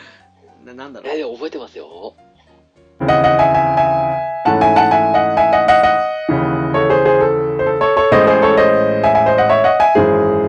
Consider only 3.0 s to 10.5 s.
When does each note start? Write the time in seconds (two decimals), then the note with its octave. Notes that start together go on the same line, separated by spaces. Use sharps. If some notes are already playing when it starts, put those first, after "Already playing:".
Already playing: D#2 C#3 E3 C4
3.08 D#5 F#5
3.24 D#5 F#5
3.39 E5 G#5
3.54 E5 G#5
3.77 E5 G#5
4.45 G#2 E3 A3 C#4 F#5 A5
4.61 E5 G#5
4.76 F#5 A5
4.91 E5 G#5
5.14 D#5 F#5
5.37 E5 G#5
5.52 D#5 F#5
5.68 D#5 F#5
5.83 D#5 F#5
6.29 D#2 C#3 E3
6.74 A4 C#5
6.90 G#4 C5
7.05 G#4 C5
7.20 A4
7.59 C5
7.66 A4
7.81 A4 C#5
7.96 A4 C#5
8.11 A1 A2 G#3 C5 D#5
8.27 G#4 C5
8.42 A4 C#5
8.57 C5 D#5
9.03 E5 G#5
9.15 E5 G#5
9.26 C5 D#5
9.38 D#5 F#5
9.49 C#5 E5
9.64 D#5 F#5
9.80 E5 G#5
9.95 G#1 F#2 E3 G#3 G#4 C5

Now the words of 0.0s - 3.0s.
ななんだろう。も覚えてますよ。